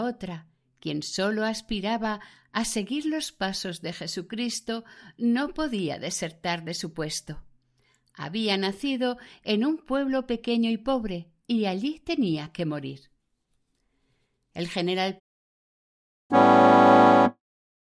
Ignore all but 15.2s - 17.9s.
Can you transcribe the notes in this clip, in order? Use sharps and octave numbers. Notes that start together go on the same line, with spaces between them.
A2 G3 B3 C#4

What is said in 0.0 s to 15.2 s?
otra, quien sólo aspiraba a seguir los pasos de Jesucristo, no podía desertar de su puesto. Había nacido en un pueblo pequeño y pobre, y allí tenía que morir. El general